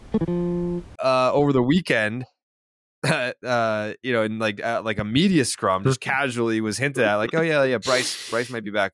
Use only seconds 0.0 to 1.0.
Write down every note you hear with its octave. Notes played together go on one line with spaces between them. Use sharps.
A3
E3
F3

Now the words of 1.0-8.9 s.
uh, over the weekend. uh, you know, in like uh, like a media scrum, just casually was hinted at, like, oh yeah, yeah, Bryce Bryce might be back